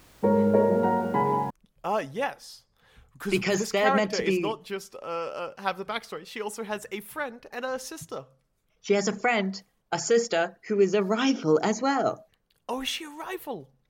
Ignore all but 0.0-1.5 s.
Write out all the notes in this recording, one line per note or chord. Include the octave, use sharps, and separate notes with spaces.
G#2 A#4 C#5
A#4 C#5
F#3 A#3
F#5 A#5
C#3 G#5 B5